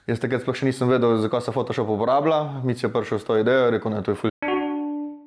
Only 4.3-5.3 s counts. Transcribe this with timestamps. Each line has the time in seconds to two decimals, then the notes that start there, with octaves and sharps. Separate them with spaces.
4.42 D4
4.48 F#4
4.54 D4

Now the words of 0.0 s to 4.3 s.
Jaz takrat sploh še nisem vedel, zakaj se Photoshop uporablja. Mi je prišel s to idejo in rekel, da to,